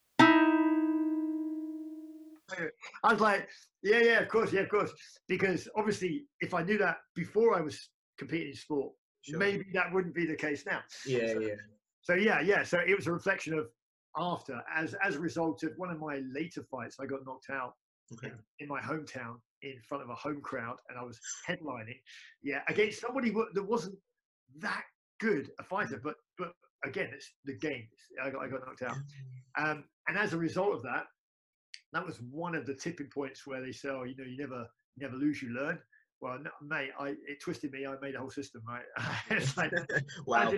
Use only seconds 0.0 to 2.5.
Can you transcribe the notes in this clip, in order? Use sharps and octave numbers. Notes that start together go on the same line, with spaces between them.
D#4 E4